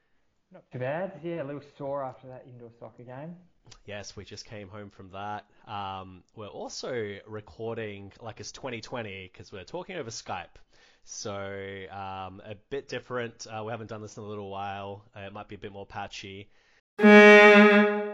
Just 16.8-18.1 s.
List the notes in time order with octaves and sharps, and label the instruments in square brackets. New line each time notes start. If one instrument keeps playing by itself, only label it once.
[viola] G#3